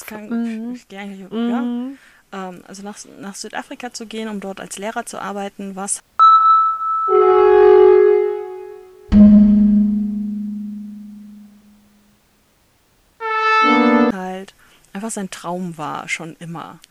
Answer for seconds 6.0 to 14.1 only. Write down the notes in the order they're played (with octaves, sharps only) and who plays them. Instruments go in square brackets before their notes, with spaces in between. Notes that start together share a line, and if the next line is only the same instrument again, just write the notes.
[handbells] E6
[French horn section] F#4 G#4
[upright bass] G#3 A#3
[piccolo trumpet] A4
[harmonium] A#3 B3 D4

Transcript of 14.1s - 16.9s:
halt einfach sein Traum war, schon immer.